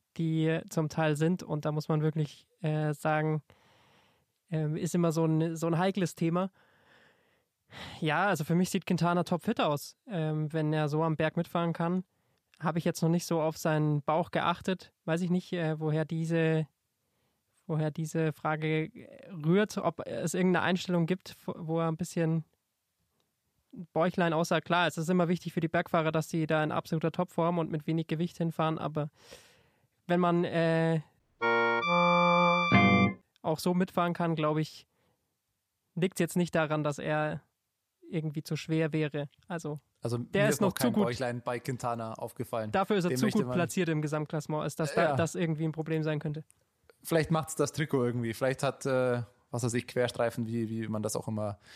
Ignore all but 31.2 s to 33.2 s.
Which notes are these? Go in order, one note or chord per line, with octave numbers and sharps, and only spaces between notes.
A#2 A#4 C#6
F3 D6
B1 G2 F4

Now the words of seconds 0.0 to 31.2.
die zum Teil sind. Und da muss man wirklich äh, sagen, äh, ist immer so ein, so ein heikles Thema. Ja, also für mich sieht Quintana topfit aus. Ähm, wenn er so am Berg mitfahren kann, habe ich jetzt noch nicht so auf seinen Bauch geachtet. Weiß ich nicht, äh, woher diese woher diese Frage rührt, ob es irgendeine Einstellung gibt, wo er ein bisschen Bäuchlein aussah. Klar, es ist immer wichtig für die Bergfahrer, dass sie da in absoluter Topform und mit wenig Gewicht hinfahren, aber wenn man äh,